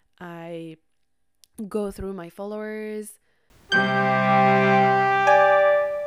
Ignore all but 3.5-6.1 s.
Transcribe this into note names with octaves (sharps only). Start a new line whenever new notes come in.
C3 G3 G4 G6
D5 G#5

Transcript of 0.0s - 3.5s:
I go through my followers